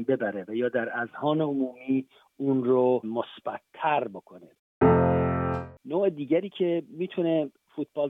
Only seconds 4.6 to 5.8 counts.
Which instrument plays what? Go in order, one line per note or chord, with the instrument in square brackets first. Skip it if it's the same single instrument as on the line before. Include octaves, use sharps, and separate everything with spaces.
[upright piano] F2 C3 F3 A3